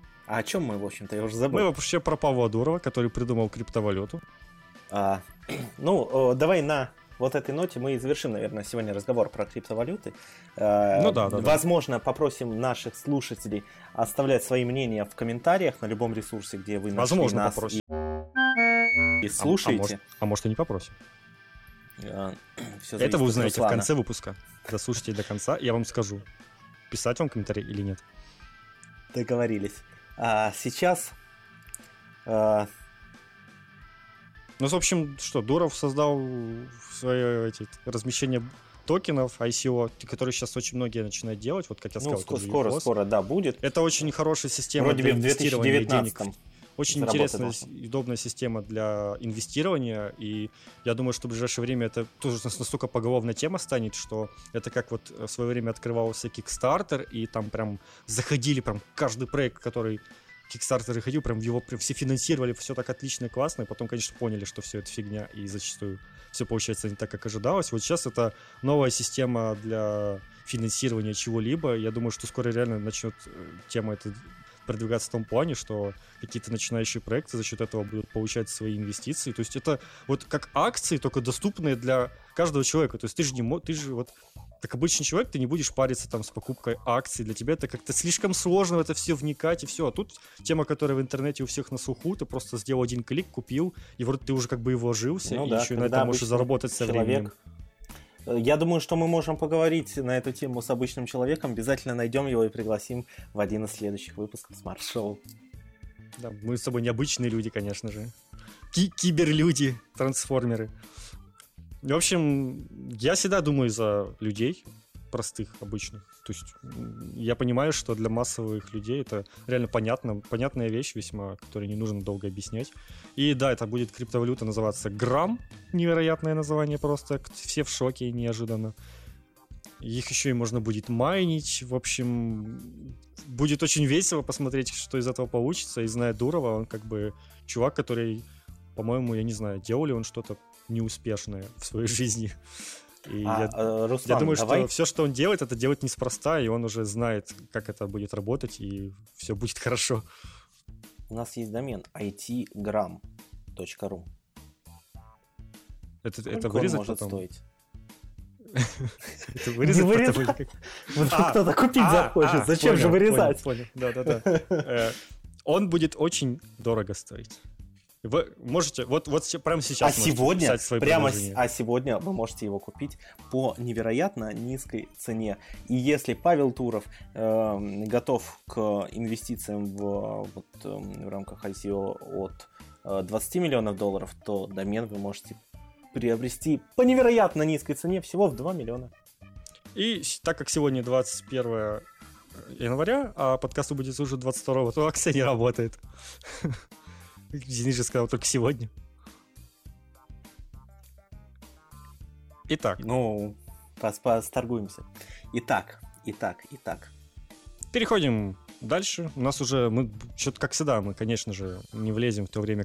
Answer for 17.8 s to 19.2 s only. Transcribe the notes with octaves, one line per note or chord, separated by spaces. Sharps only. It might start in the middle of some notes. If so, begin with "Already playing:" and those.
D#2
C4 G6
A#3 C#7
E2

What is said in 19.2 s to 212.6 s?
и А- А, слушаете. может, а может и не попросим. Э, всё Это вы узнаете в конце выпуска. Дослушайте до конца, я вам скажу, писать вам комментарий или нет. Договорились. А сейчас... э, Ну, в общем, что, Дуров создал свое эти, размещение токенов ICO, которые сейчас очень многие начинают делать, вот как я ну, сказал. Ну, скоро, скоро, скоро, да, будет. Это очень хорошая система Вроде для инвестирования денег. Очень интересная и удобная система для инвестирования, и я думаю, что в ближайшее время это тоже настолько поголовная тема станет, что это как вот в свое время открывался Kickstarter, и там прям заходили прям каждый проект, который Kickstarter ходил, прям его прям все финансировали, все так отлично и классно, и потом, конечно, поняли, что все это фигня, и зачастую все получается не так, как ожидалось. Вот сейчас это новая система для финансирования чего-либо. Я думаю, что скоро реально начнет э, тема эта продвигаться в том плане, что какие-то начинающие проекты за счет этого будут получать свои инвестиции. То есть это вот как акции, только доступные для каждого человека. То есть ты же не ты же вот как обычный человек, ты не будешь париться там с покупкой акций. Для тебя это как-то слишком сложно в это все вникать и все. А тут тема, которая в интернете у всех на слуху, ты просто сделал один клик, купил, и вроде ты уже как бы и вложился, ну, и да, еще на этом можешь заработать со человек... временем. Э, я думаю, что мы можем поговорить на эту тему с обычным человеком. Обязательно найдем его и пригласим в один из следующих выпусков Smart Show. Да, мы с тобой необычные люди, конечно же. Ки киберлюди, трансформеры. В общем, я всегда думаю за людей, простых, обычных. То есть я понимаю, что для массовых людей это реально понятно, понятная вещь весьма, которую не нужно долго объяснять. И да, это будет криптовалюта называться Грамм, невероятное название просто, все в шоке неожиданно. Их еще и можно будет майнить. В общем, будет очень весело посмотреть, что из этого получится. И зная Дурова, он как бы чувак, который, по-моему, я не знаю, делал ли он что-то неуспешное в своей жизни. И а, я, э, Руслан, я думаю, давай... что все, что он делает, это делает неспроста, и он уже знает, как это будет работать, и все будет хорошо. У нас есть домен itgram.ru. Это, это вырезать может потом? стоить? Это вырезать? А, кто-то купить а, захочет, а, зачем же вырезать? Понял, да-да-да. Э, он будет очень дорого стоить. Вы можете, вот, вот прямо сейчас а сегодня, свои прямо, а сегодня вы можете его купить по невероятно низкой цене. И если Павел Туров э, готов к инвестициям в, вот, э, в рамках ICO от э, 20 миллионов долларов, то домен вы можете приобрести по невероятно низкой цене всего в 2 миллиона. И так как сегодня 21 января, а подкаст будет уже 22, то акция не работает. Денис же сказал только сегодня. Итак. Ну, посторгуемся. Итак, итак, итак. Переходим дальше. У нас уже, мы, что-то как всегда, мы, конечно же, не влезем в то время,